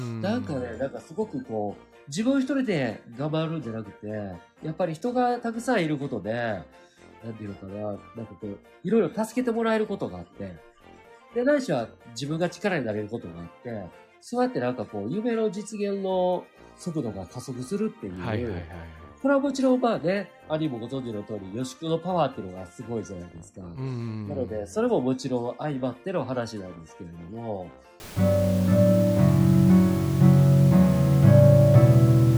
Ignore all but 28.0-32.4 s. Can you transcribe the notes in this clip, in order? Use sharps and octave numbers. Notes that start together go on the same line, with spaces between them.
G2 F#3 B3
A2 G3 D4 A4
F#2 C#3 F#3 A3 E4
C#3 F#3 A3 C#4 F#4
C#3 F#3 B3 E4
E2 C#3 F#3 A3
A2 G3 C#4
B2 A3 E4